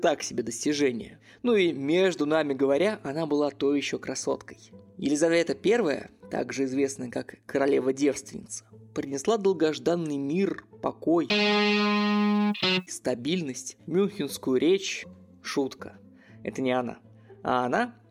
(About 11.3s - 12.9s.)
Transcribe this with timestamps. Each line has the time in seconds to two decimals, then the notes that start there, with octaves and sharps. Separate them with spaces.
11.31 G#3
12.63 F#3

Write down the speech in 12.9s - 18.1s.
стабильность, мюнхенскую речь. Шутка. Это не она. А она